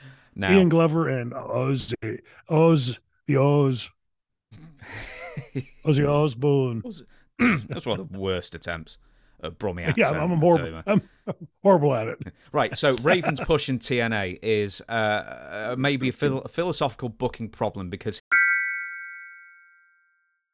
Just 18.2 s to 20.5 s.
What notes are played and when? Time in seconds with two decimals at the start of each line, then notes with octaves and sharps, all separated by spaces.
18.32 F6 G6 B6 C#7